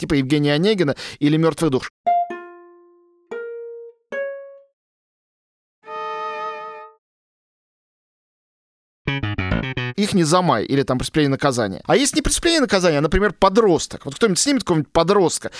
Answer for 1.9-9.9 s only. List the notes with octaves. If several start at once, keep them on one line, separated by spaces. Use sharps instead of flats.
F5
F4
A#4
C#5
A4 D#5
C#3
G#2
F#2
A1
C3
B2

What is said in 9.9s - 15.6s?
Их не замай, или там «Преступление и наказание». А есть не «Преступление и наказание», а, например, «Подросток». Вот кто-нибудь снимет какого-нибудь подростка.